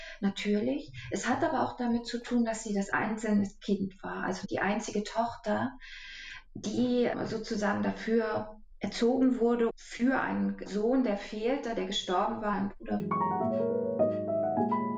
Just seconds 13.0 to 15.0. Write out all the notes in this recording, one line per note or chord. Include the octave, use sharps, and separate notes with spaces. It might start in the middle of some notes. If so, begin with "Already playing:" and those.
Already playing: F#2 E3 G#3
C#6
A#5
F#5
A#2 G#3 E5
C#5
A#4
B4
C#5
G#2 F#3 D#5
E5
F#5
A#2 G#3 G#5
B5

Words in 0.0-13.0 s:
natürlich. Es hat aber auch damit zu tun, dass sie das einzelne Kind war, also die einzige Tochter, die sozusagen dafür erzogen wurde für einen Sohn, der fehlte, der gestorben war, ein Bruder